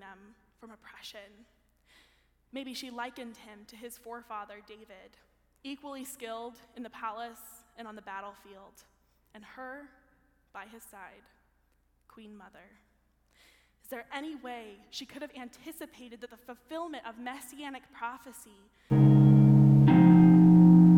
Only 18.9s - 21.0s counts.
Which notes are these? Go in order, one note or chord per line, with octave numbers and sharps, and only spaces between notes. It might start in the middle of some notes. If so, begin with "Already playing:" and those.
Already playing: C#3 G#3 D#4 A#4
F3 C4 D#4